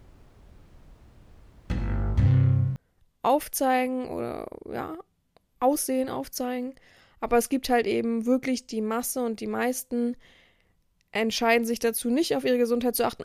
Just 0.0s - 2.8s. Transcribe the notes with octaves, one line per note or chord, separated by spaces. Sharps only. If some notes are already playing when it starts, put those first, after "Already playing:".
G1 A2
G2 C3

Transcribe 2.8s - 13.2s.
aufzeigen oder ja, Aussehen aufzeigen. Aber es gibt halt eben wirklich die Masse und die meisten entscheiden sich dazu, nicht auf ihre Gesundheit zu achten.